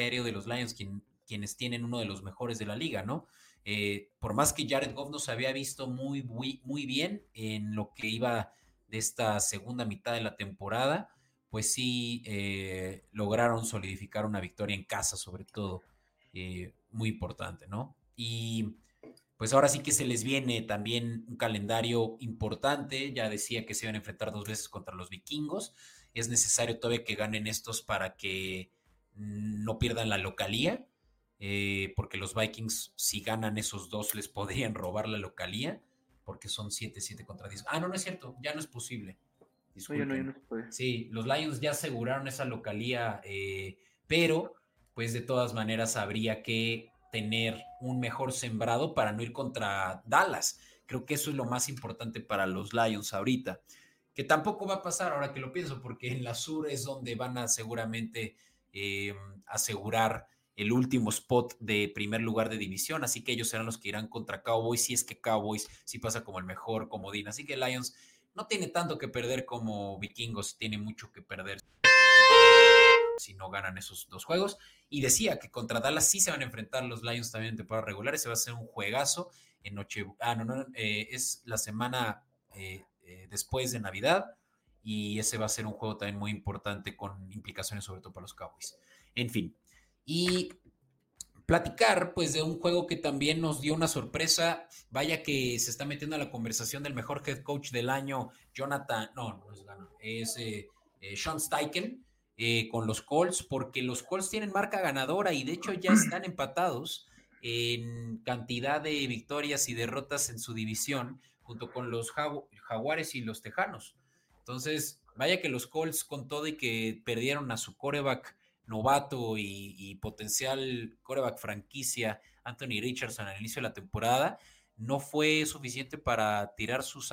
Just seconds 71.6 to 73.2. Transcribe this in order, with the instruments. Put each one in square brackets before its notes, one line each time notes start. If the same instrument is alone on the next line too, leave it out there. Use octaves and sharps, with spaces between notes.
[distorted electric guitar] C5 [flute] A6
[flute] A4 [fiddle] A#4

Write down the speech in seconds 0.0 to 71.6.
aéreo de los Lions, quienes tienen uno de los mejores de la liga, ¿no? Eh, por más que Jared Goff no se había visto muy, muy, muy bien en lo que iba de esta segunda mitad de la temporada, pues sí eh, lograron solidificar una victoria en casa, sobre todo, eh, muy importante, ¿no? Y pues ahora sí que se les viene también un calendario importante, ya decía que se iban a enfrentar dos veces contra los vikingos, es necesario todavía que ganen estos para que no pierdan la localía eh, porque los Vikings, si ganan esos dos, les podrían robar la localía, porque son 7-7 contra 10. Ah, no, no es cierto, ya no es posible. Sí, los Lions ya aseguraron esa localía, eh, pero pues de todas maneras habría que tener un mejor sembrado para no ir contra Dallas. Creo que eso es lo más importante para los Lions ahorita, que tampoco va a pasar ahora que lo pienso, porque en la sur es donde van a seguramente eh, asegurar el último spot de primer lugar de división, así que ellos serán los que irán contra Cowboys, si es que Cowboys sí pasa como el mejor comodín, así que Lions no tiene tanto que perder como Vikingos, tiene mucho que perder